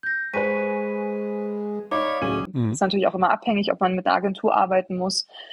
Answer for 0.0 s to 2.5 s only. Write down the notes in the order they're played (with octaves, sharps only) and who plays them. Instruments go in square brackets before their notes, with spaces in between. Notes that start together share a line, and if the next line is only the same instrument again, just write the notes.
[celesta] G6 A#6
[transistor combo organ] G#3 [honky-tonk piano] B4 G#5 C#6 [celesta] C5 B6 D#7
[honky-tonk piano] D#4 [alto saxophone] C#5 [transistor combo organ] D5 F5 B5 [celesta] D6
[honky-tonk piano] C#2 G#4 D#7 [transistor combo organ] A2 F#3 [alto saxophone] C#4